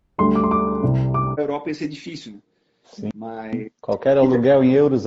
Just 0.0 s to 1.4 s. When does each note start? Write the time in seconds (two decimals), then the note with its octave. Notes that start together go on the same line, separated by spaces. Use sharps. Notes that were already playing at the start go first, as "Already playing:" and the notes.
0.18 D2 D3 G3 C6
0.35 D6
0.44 C6
0.51 D6
0.83 C2 C3 G3
1.14 D6